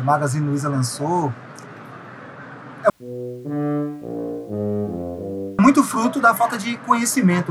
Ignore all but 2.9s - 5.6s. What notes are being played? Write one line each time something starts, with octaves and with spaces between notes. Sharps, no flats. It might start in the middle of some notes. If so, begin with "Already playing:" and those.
B2
D3
A#1
G#2
F2
G2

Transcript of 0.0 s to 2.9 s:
o Magazine Luiza lançou é